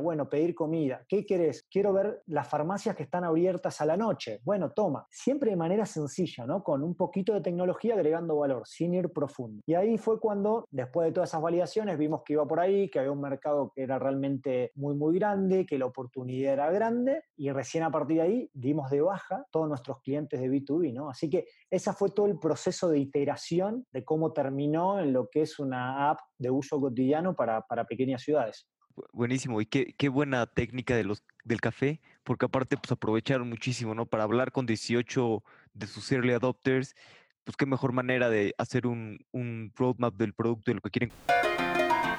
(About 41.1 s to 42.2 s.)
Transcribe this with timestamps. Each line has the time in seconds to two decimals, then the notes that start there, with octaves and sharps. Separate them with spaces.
41.29 B4 C#5 D5 F5
41.43 F4 G#4 D#5
41.58 F3 C4 F4
41.75 F4 D#5
41.90 B2 E4 A#5
42.03 F3 A3 C4